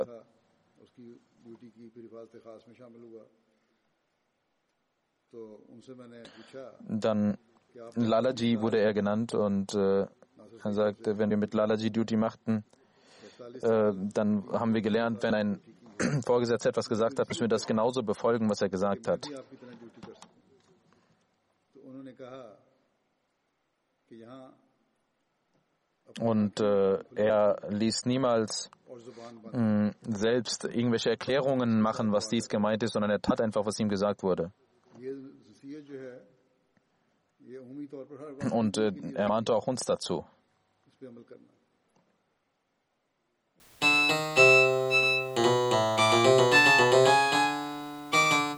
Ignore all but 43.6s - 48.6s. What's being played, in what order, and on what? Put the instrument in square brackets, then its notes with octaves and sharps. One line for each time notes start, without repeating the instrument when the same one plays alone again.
[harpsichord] D3 [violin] E6
[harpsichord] D#3
[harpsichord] C3 [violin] E6
[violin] E6
[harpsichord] A#2
B2
A2
[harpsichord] A2 [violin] D6
[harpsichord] A#2
C3
B2
[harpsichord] D3 [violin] A5
[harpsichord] C#3
B2
C3
[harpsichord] C#3 [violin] G#5
[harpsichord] D3
[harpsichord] D#3 [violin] D6
[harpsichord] D3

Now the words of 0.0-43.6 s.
hat. Dann Lalaji wurde er genannt und äh, er sagte, wenn wir mit Lalaji Duty machten, äh, dann haben wir gelernt, wenn ein Vorgesetzter etwas gesagt hat, müssen wir das genauso befolgen, was er gesagt hat. Und äh, er ließ niemals mh, selbst irgendwelche Erklärungen machen, was dies gemeint ist, sondern er tat einfach, was ihm gesagt wurde. Und äh, er mahnte auch uns dazu.